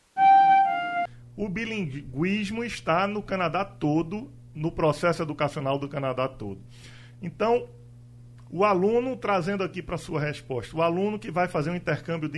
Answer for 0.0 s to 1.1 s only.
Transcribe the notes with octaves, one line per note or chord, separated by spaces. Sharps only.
G5
F5